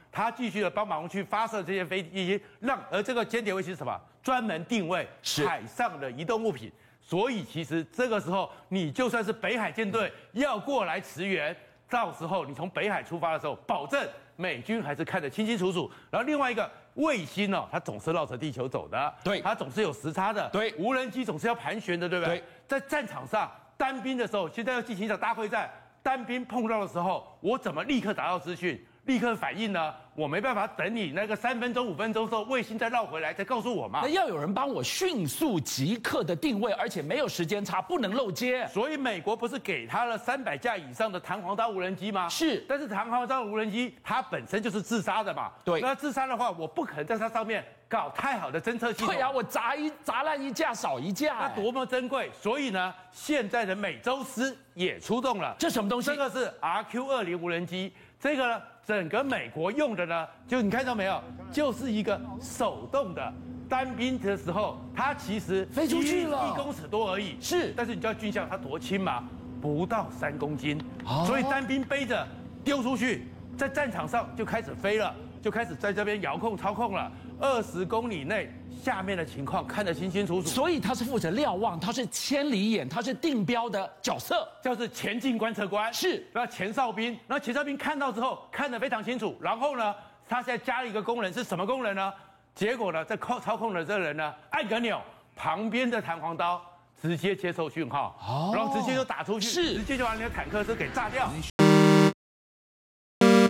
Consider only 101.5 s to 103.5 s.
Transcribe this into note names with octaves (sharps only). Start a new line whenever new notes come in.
D#3 G3
G3 A#3